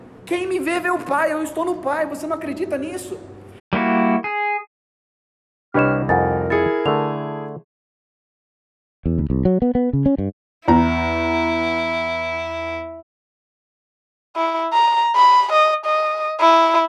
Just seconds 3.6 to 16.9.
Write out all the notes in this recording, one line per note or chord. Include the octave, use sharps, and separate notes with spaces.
G3 A#3 E4 F#4
G#4
C2 D4 G4 B4 C#5 D#5 F6 E7
F2 D#4 A#4 F#5 G#5 A6
E4 G#4 A6 C#7
D3 A3 F7
E2
D2
C2
F#3
B3
B3
C#3
C#4
G2
E2 E4 A#5
E4
A#5
B5
D#5
D#5
E4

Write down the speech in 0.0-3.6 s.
quem me vê, vê o Pai, eu estou no Pai, você não acredita nisso?